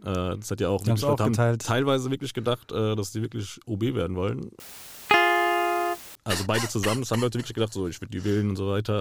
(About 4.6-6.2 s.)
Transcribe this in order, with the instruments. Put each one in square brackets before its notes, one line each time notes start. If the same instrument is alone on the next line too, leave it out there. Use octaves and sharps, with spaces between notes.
[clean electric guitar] F4 G#4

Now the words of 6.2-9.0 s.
Also beide zusammen. Das haben Leute wirklich gedacht, so ich würde die wählen und so weiter.